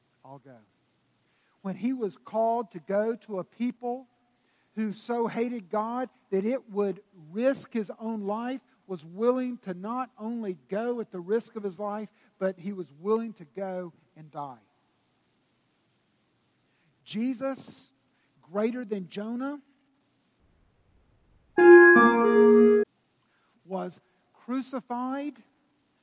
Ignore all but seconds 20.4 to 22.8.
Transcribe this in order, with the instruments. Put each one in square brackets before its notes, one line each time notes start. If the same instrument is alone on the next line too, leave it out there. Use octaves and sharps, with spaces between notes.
[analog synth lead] F4 [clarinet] G#5
[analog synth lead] A#3 [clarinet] D6
[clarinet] G#4